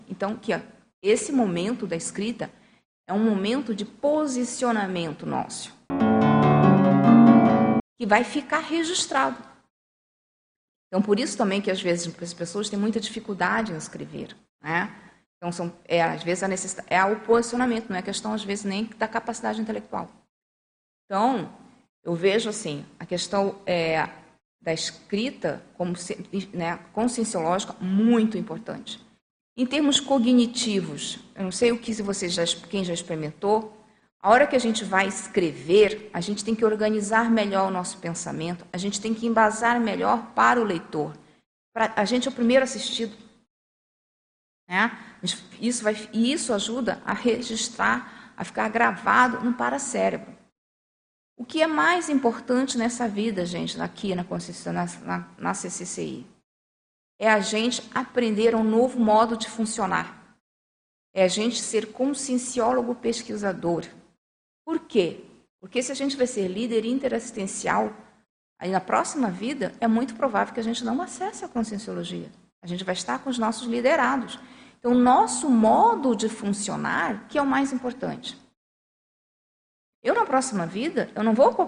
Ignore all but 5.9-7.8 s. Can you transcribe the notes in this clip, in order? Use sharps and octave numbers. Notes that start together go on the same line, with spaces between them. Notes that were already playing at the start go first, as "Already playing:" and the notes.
Already playing: F2 C#4
A2
D3
D2
G3 C#4
C#4
C#3
C#4
F3 A#3 D4
A2 C#4 E4
E2 C#4 E4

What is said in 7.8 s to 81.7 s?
que vai ficar registrado. Então, por isso também que às vezes as pessoas têm muita dificuldade em escrever. Né? Então, são, é, às vezes, a necessidade, é o posicionamento, não é questão, às vezes, nem da capacidade intelectual. Então, eu vejo assim, a questão é, da escrita como né, conscienciológica muito importante. Em termos cognitivos, eu não sei o que se você já, quem já experimentou, a hora que a gente vai escrever, a gente tem que organizar melhor o nosso pensamento, a gente tem que embasar melhor para o leitor. Para a gente é o primeiro assistido. Né? Isso vai, e isso ajuda a registrar, a ficar gravado no paracérebro. O que é mais importante nessa vida, gente, aqui na, na, na, CCCI? É a gente aprender um novo modo de funcionar. É a gente ser conscienciólogo pesquisador. Por quê? Porque se a gente vai ser líder interassistencial, aí na próxima vida é muito provável que a gente não acesse a conscienciologia. A gente vai estar com os nossos liderados. Então, nosso modo de funcionar que é o mais importante. Eu, na próxima vida, eu não vou,